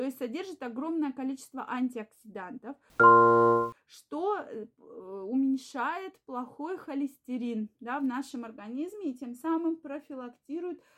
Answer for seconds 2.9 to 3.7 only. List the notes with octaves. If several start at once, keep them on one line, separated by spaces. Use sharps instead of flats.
A#2 C6 F6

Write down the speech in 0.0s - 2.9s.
есть содержит огромное количество антиоксидантов,